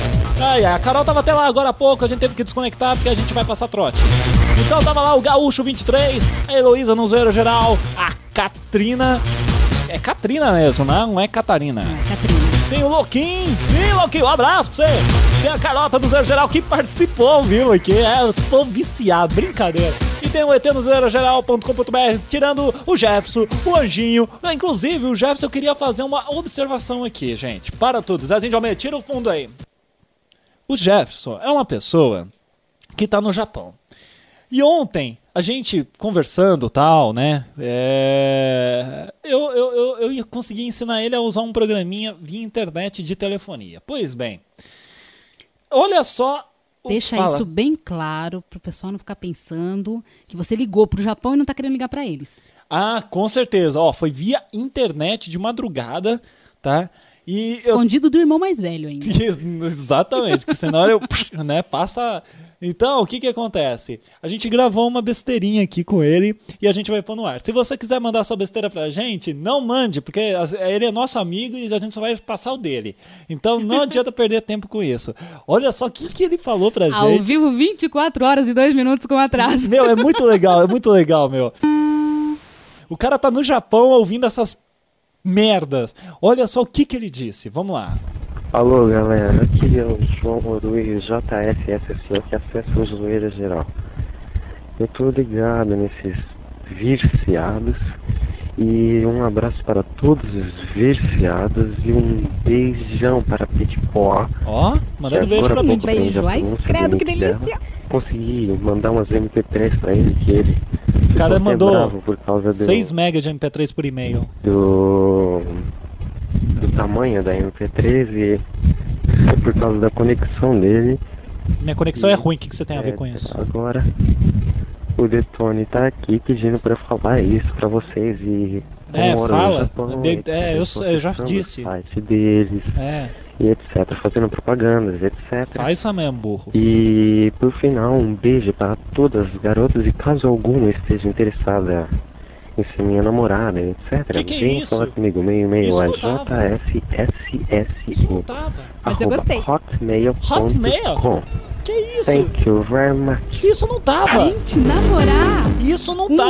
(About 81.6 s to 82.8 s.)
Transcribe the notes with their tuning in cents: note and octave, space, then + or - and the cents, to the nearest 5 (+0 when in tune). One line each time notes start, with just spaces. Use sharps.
D4 +45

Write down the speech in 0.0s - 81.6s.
Ai, ai, a Carol tava até lá agora há pouco, a gente teve que desconectar porque a gente vai passar trote. Então tava lá o Gaúcho 23, a Heloísa no Zoeiro Geral, a Katrina. É Katrina mesmo, né? Não é Catarina. É, Catrina. Tem o Louquinho, sim, Louquinho, um abraço pra você. Tem a Carota do Zero Geral que participou, viu? Que é, eu tô viciado, brincadeira. E tem o ET no zerogeral.com.br, tirando o Jefferson, o Anjinho. Inclusive, o Jefferson, eu queria fazer uma observação aqui, gente. Para tudo. Zezinho Almeida, tira o fundo aí. O Jefferson é uma pessoa que tá no Japão. E ontem, a gente conversando tal, né? é, Eu, eu, eu, eu ia conseguir ensinar ele a usar um programinha via internet de telefonia. Pois bem, olha só. o- Deixa Fala. isso bem claro pro pessoal não ficar pensando que você ligou pro Japão e não tá querendo ligar pra eles. Ah, com certeza. Ó, foi via internet de madrugada, tá? E eu Escondido do irmão mais velho ainda. Exatamente, que senão eu, né, passa. Então, o que que acontece? A gente gravou uma besteirinha aqui com ele e a gente vai pôr no ar. Se você quiser mandar sua besteira pra gente, não mande, porque ele é nosso amigo e a gente só vai passar o dele. Então, não adianta perder tempo com isso. Olha só o que que ele falou pra Ao gente. vivo, 24 horas e 2 minutos com atraso. Meu, é muito legal, é muito legal, meu.